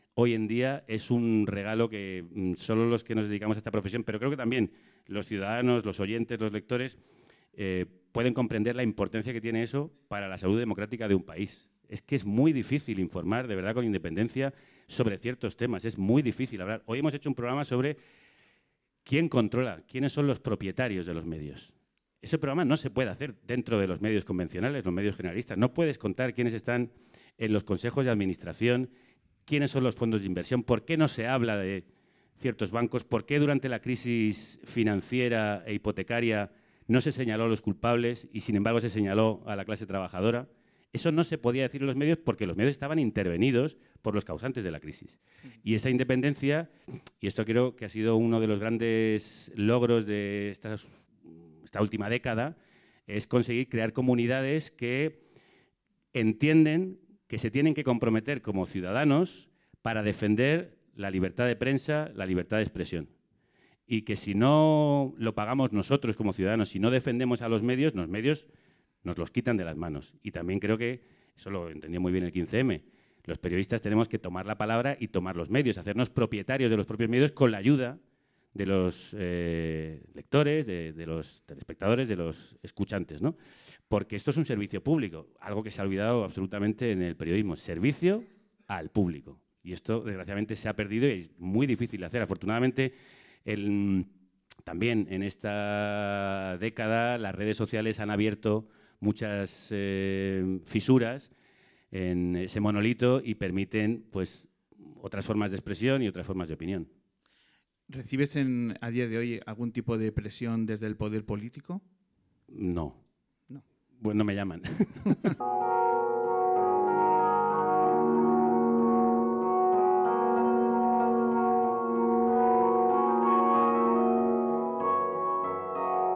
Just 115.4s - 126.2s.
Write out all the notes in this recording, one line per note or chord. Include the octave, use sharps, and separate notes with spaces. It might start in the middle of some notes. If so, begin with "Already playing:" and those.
Already playing: B2 G#4
F#3 A#4
B2
F#3
G#2 G#4
D#3 F#3 A#4
G#2 G#4
D#3 F#3 F#4
A#2 A#3
F#3
A#2
F#3
B2
F#3
B2 G#3
F#3 A#3
B2 A#3
F#3
B2 A#3
F#3
A#2
F#3
A#2 B3
F#3
A#2 C#4
D#4
F#3 C#5
C#5
A#2 D#5
D#5
E5
F#3
D#5
F#2
E3
F#2 C#5
E3
F#2 E5
C#3 F#3 D#5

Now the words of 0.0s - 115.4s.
hoy en día es un regalo que mm, solo los que nos dedicamos a esta profesión, pero creo que también los ciudadanos, los oyentes, los lectores, eh, pueden comprender la importancia que tiene eso para la salud democrática de un país. Es que es muy difícil informar de verdad con independencia sobre ciertos temas, es muy difícil hablar. Hoy hemos hecho un programa sobre quién controla, quiénes son los propietarios de los medios. Ese programa no se puede hacer dentro de los medios convencionales, los medios generalistas. No puedes contar quiénes están en los consejos de administración, quiénes son los fondos de inversión, por qué no se habla de ciertos bancos, por qué durante la crisis financiera e hipotecaria no se señaló a los culpables y sin embargo se señaló a la clase trabajadora. Eso no se podía decir en los medios porque los medios estaban intervenidos por los causantes de la crisis. Y esa independencia, y esto creo que ha sido uno de los grandes logros de esta, esta última década, es conseguir crear comunidades que entienden que se tienen que comprometer como ciudadanos para defender la libertad de prensa, la libertad de expresión. Y que si no lo pagamos nosotros como ciudadanos, si no defendemos a los medios, los medios nos los quitan de las manos. Y también creo que, eso lo entendió muy bien el 15M, los periodistas tenemos que tomar la palabra y tomar los medios, hacernos propietarios de los propios medios con la ayuda de los eh, lectores, de, los telespectadores, de los escuchantes, ¿no? Porque esto es un servicio público, algo que se ha olvidado absolutamente en el periodismo, servicio al público. Y esto, desgraciadamente, se ha perdido y es muy difícil de hacer. Afortunadamente, también en esta década las redes sociales han abierto muchas eh, fisuras en ese monolito y permiten pues, otras formas de expresión y otras formas de opinión. ¿Recibes en, a día de hoy algún tipo de presión desde el poder político? No. No. Pues no me llaman.